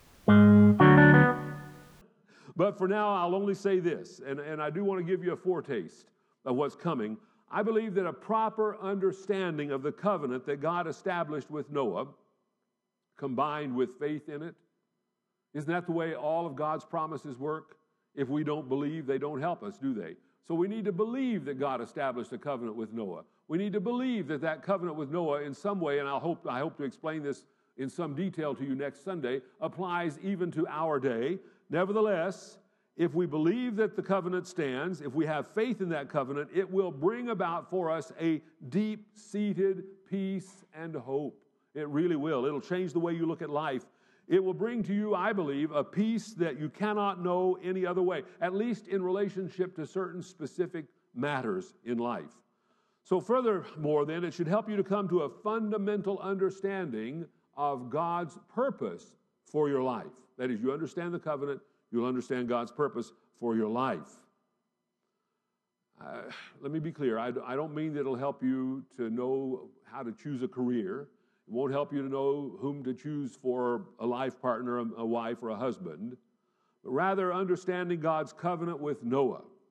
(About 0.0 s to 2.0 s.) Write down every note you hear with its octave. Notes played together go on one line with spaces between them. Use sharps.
G#2 G#3
D2 D3 F#3 F#4
D4
B3